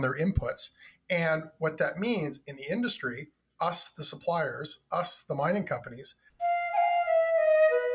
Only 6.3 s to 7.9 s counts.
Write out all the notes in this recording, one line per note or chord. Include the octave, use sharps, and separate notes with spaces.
F5
G#5
F5
E5
D#5
B4